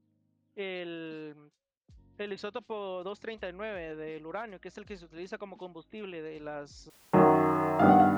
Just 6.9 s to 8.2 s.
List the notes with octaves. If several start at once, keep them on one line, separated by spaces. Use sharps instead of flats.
F#2 D#3 F#3
G2 D#3 G3 B3 D4 F5
F#5
F5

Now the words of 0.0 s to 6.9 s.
El, el isótopo 239 del uranio, que es el que se utiliza como combustible de las